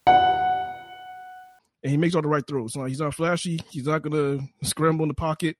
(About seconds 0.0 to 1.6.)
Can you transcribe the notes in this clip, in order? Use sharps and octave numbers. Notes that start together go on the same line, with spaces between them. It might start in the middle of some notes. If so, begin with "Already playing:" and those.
F#5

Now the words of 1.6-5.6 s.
and he makes all the right throws. He's not flashy. He's not gonna scramble in the pocket.